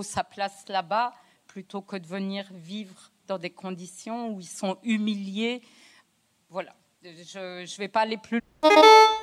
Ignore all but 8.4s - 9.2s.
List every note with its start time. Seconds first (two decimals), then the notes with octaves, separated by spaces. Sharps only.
8.64 D#4
8.70 G#4
8.76 D#4
8.83 A4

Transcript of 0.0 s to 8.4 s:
sa place là-bas plutôt que de venir vivre dans des conditions où ils sont humiliés. Voilà. Je ne vais pas aller plus